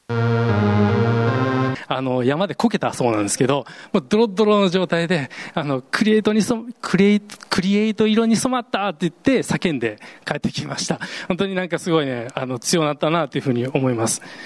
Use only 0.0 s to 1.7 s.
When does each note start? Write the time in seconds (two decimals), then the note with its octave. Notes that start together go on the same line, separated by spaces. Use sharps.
0.09 A#2
0.49 G#2
0.88 A#2
1.27 C3